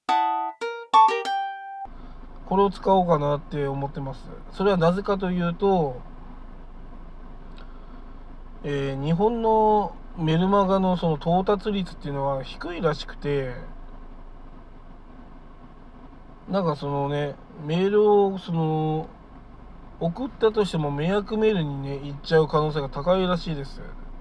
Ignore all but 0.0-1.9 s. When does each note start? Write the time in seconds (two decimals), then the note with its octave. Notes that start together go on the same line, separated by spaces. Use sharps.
0.09 E4 F#5 A5 D#6
0.61 A#4
0.94 A4 A5 C#6 D6
1.08 G4 A#4
1.25 G5